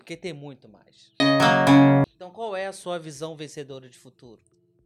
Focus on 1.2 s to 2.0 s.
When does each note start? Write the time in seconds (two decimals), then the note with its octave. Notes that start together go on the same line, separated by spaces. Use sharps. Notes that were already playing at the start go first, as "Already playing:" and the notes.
Already playing: C#3 D#5
1.40 F#3 A#3
1.67 C#3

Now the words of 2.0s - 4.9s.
Então, qual é a sua visão vencedora de futuro?